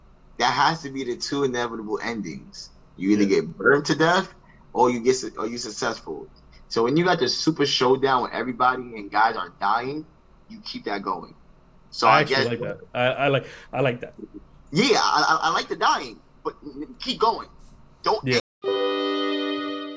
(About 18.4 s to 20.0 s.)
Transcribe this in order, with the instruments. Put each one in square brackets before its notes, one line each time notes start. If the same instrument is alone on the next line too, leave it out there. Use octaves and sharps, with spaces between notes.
[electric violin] D4 D#5 [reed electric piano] G4 B4